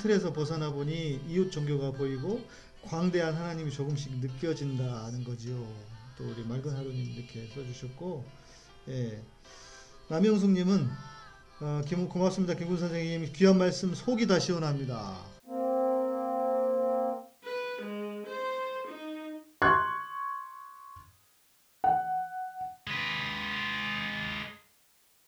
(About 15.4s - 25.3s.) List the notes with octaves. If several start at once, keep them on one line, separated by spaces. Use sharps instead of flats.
A#3 C4
B4
G#3
C5
D#4
C6 C#6 F#6 G#6
F#5
G#3 B4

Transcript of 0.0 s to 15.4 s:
틀에서 벗어나 보니 이웃 종교가 보이고 광대한 하나님이 조금씩 느껴진다는 거지요. 또 우리 맑은 하루님 이렇게 써주셨고, 예. 남영숙님은 어, 김 고맙습니다. 김군 선생님 귀한 말씀 속이 다 시원합니다.